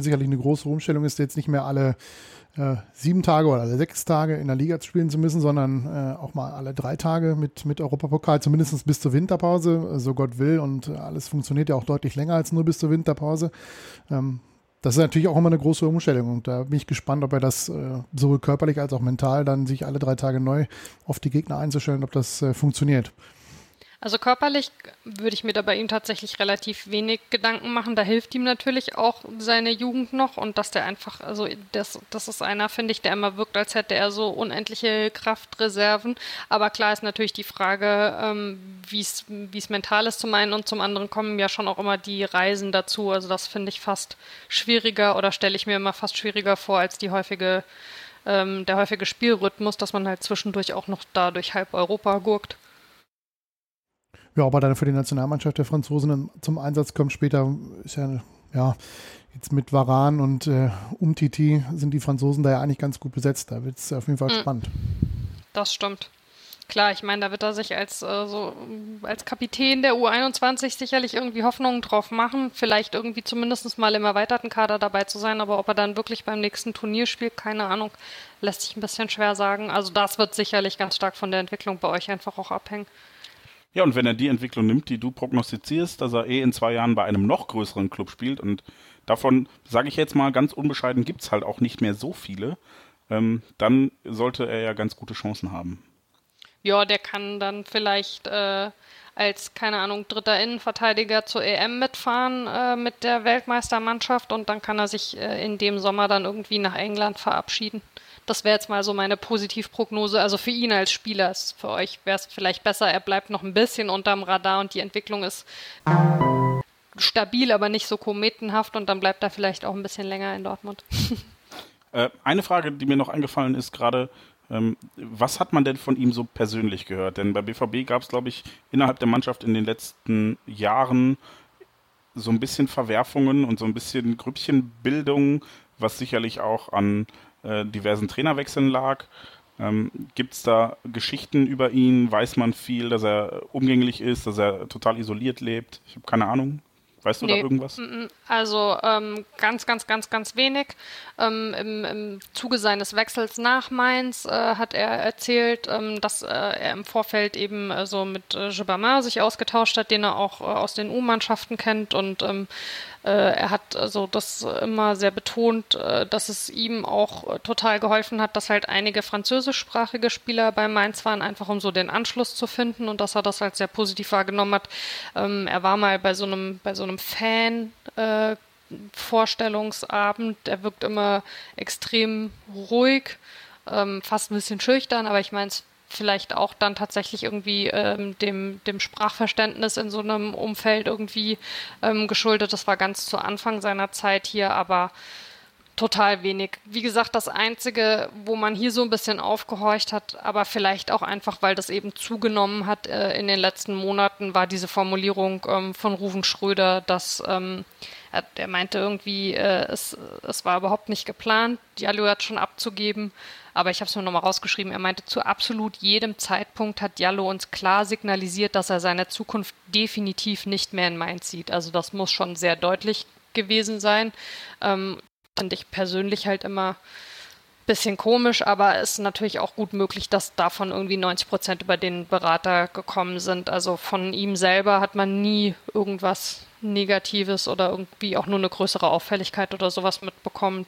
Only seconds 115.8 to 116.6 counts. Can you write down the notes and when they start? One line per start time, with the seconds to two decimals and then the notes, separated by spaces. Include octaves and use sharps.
115.87 D#3 F3
116.21 C3 B5